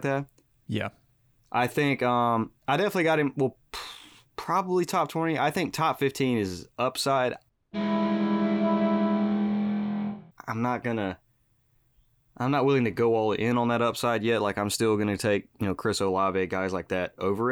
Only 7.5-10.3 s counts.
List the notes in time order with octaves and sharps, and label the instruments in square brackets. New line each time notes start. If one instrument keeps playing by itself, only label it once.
[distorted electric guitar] E3 G#3 [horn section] G3 D#4 E4